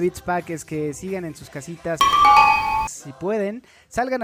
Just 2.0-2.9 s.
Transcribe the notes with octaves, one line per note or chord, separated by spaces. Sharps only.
C#6
D6
G#5
A5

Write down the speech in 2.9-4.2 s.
si pueden, salgan